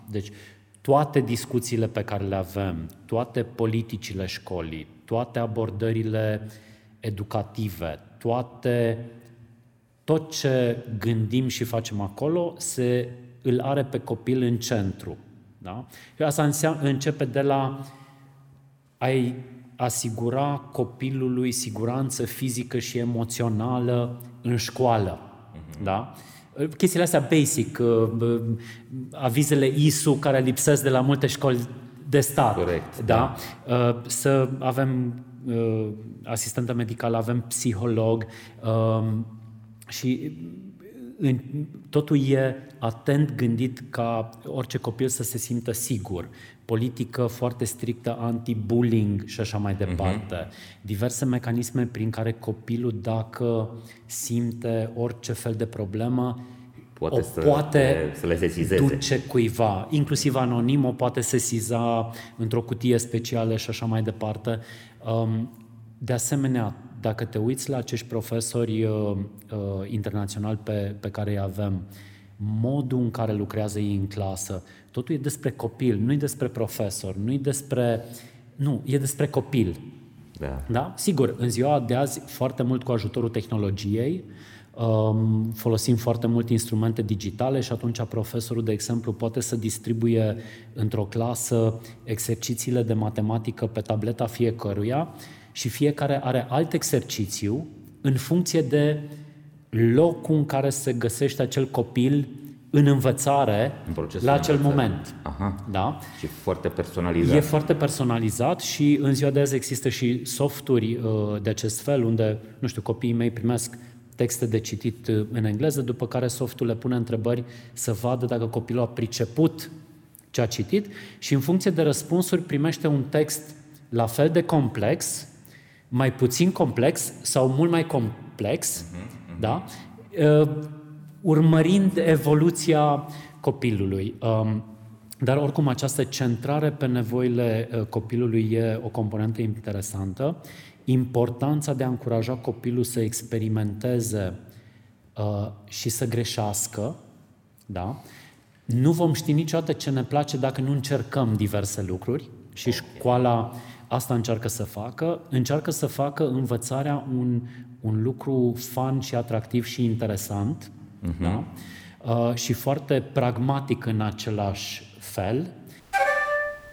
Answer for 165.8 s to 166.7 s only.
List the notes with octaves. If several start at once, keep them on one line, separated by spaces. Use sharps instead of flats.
G5
C#5
D5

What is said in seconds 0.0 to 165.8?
Deci, toate discuțiile pe care le avem, toate politicile școlii, toate abordările educative, toate, tot ce gândim și facem acolo, se îl are pe copil în centru. Da? Și asta înseamnă, începe de la a-i asigura copilului siguranță fizică și emoțională în școală. Mm-hmm. Da? chestiile astea basic, uh, avizele ISU care lipsesc de la multe școli de stat. Corect. Da? da. Uh, să avem uh, asistentă medicală, avem psiholog um, și în, totul e atent gândit ca orice copil să se simtă sigur. Politică foarte strictă anti-bullying și așa mai departe. Uh-huh. Diverse mecanisme prin care copilul, dacă simte orice fel de problemă, poate, o să, poate să le sesizeze. duce cuiva, inclusiv anonim, o poate sesiza într-o cutie specială și așa mai departe. Um, de asemenea, dacă te uiți la acești profesori uh, uh, internaționali pe, pe care îi avem, modul în care lucrează ei în clasă, totul e despre copil, nu e despre profesor, nu e despre... Nu, e despre copil. Da. da? Sigur, în ziua de azi, foarte mult cu ajutorul tehnologiei, um, folosim foarte mult instrumente digitale și atunci profesorul, de exemplu, poate să distribuie într-o clasă exercițiile de matematică pe tableta fiecăruia și fiecare are alt exercițiu în funcție de locul în care se găsește acel copil în învățare în la acel învățare. moment. Aha. Da? Și foarte personalizat. E foarte personalizat și în ziua de azi există și softuri uh, de acest fel unde, nu știu, copiii mei primesc texte de citit uh, în engleză, după care softul le pune întrebări să vadă dacă copilul a priceput ce a citit și în funcție de răspunsuri primește un text la fel de complex mai puțin complex sau mult mai complex, uh-huh, uh-huh. da? Uh, urmărind evoluția copilului. Um, dar oricum această centrare pe nevoile uh, copilului e o componentă interesantă. Importanța de a încuraja copilul să experimenteze uh, și să greșească, da? Nu vom ști niciodată ce ne place dacă nu încercăm diverse lucruri și okay. școala Asta încearcă să facă. Încearcă să facă învățarea un, un lucru fun și atractiv și interesant. Uh-huh. Da? Uh, și foarte pragmatic în același fel.